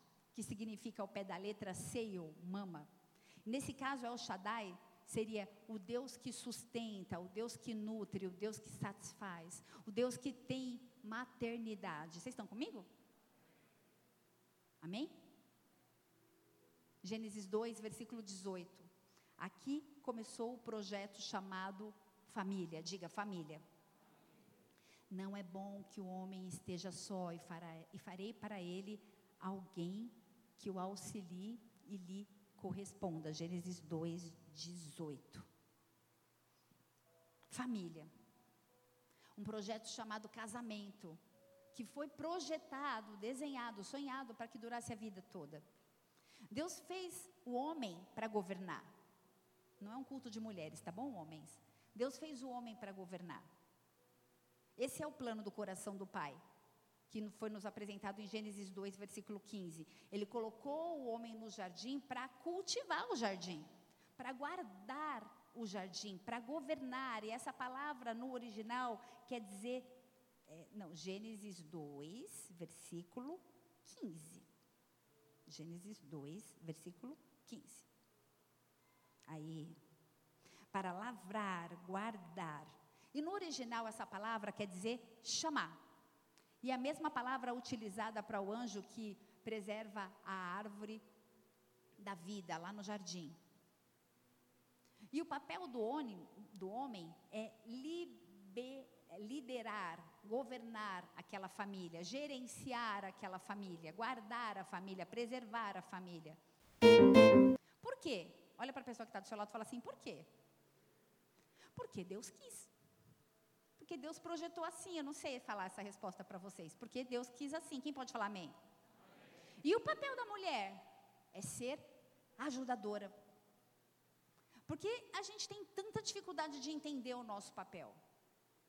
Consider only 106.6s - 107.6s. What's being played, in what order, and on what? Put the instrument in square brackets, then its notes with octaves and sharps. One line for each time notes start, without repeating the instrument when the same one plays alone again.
[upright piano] A2 [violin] A#4
[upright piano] G3 C4
[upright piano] A2 [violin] C5
[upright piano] G3 C4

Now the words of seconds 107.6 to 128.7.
Por quê? Olha para a pessoa que está do seu lado e fala assim: por quê? Porque Deus quis. Porque Deus projetou assim. Eu não sei falar essa resposta para vocês. Porque Deus quis assim. Quem pode falar amém? amém? E o papel da mulher é ser ajudadora. Porque a gente tem tanta dificuldade de entender o nosso papel.